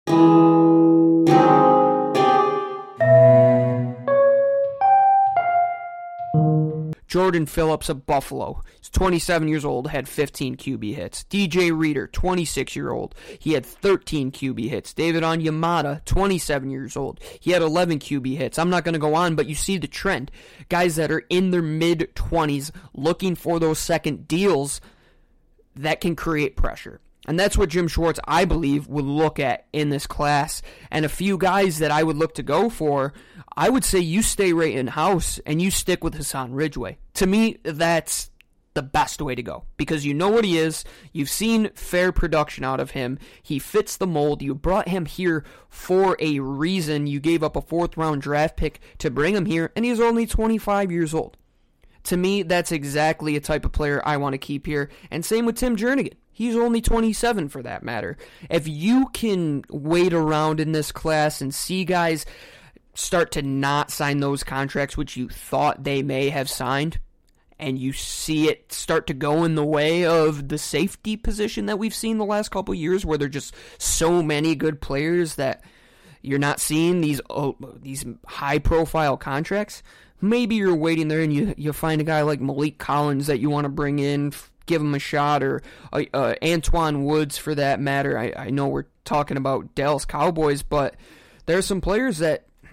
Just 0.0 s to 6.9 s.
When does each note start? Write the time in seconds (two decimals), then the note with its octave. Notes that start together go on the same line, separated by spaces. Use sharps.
0.07 E3 G#3
1.27 D#3 F#3 G#3 C4
2.15 G4 G#4 D5 C6
3.01 B2 E5
4.08 C#5
4.81 G5
5.37 F5
6.34 D#3